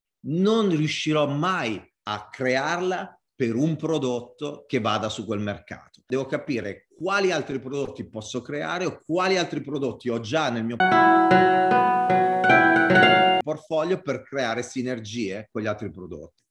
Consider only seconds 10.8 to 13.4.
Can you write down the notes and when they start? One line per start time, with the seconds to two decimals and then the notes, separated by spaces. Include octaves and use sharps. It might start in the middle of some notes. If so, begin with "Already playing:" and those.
Already playing: F#3 F#5
10.92 E4
11.31 F#3
11.71 B3
12.10 F#3
12.44 F#5
12.49 E4 G5
12.76 F#5
12.90 F#3
12.95 F#5
13.03 F5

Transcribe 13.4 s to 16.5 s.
portfolio per creare sinergie con gli altri prodotti.